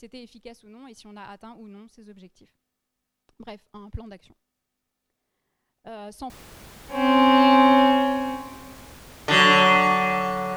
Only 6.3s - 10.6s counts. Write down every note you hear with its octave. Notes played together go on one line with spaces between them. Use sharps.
C4 C#4
D3 F#3